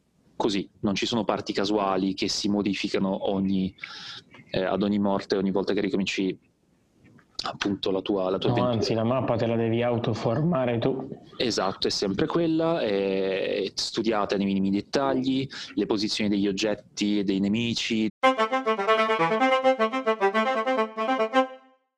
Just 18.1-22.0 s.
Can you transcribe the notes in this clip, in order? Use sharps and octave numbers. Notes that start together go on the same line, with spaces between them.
C4
A3
C4
A3
G3
A3
A3
A3
E3
A3
C4
C4
C4
A3
C4
A3
G3
A3
C4
A3
C4
A3
A3
C4
A3
C4